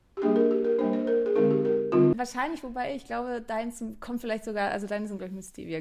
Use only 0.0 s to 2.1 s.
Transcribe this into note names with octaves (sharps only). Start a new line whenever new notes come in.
G4
G3 A#3 D4 G#4
A#4
G4
A#4
G3 A#3 D4 C5
C5
A#4
G#4
D3 G#3 C4 D#4 A#4
G4
A#4
D3 G3 C4 D#4 F4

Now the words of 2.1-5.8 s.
Wahrscheinlich, wobei ich glaube, deins kommt vielleicht sogar, also deine sind, glaube ich, mit Stevia